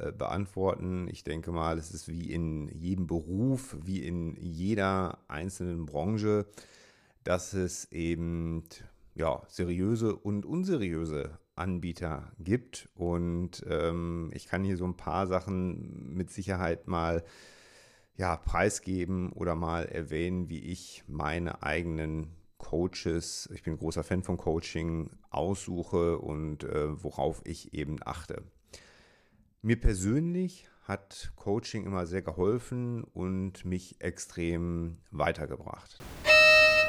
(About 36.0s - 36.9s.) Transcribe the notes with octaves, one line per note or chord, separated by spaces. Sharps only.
D#5 E6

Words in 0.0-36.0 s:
äh, beantworten. Ich denke mal, es ist wie in jedem Beruf, wie in jeder einzelnen Branche dass es eben ja, seriöse und unseriöse Anbieter gibt. Und ähm, ich kann hier so ein paar Sachen mit Sicherheit mal ja, preisgeben oder mal erwähnen, wie ich meine eigenen Coaches, ich bin großer Fan von Coaching, aussuche und äh, worauf ich eben achte. Mir persönlich hat Coaching immer sehr geholfen und mich extrem weitergebracht.